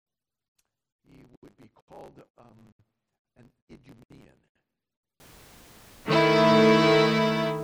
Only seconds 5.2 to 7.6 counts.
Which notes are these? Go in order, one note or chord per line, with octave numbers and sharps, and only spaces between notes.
D#3 A3 E4